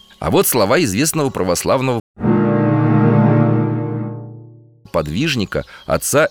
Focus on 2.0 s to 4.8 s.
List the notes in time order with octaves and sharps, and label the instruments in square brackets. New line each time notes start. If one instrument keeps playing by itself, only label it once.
[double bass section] A#2 D3 D#3 G#3 A#3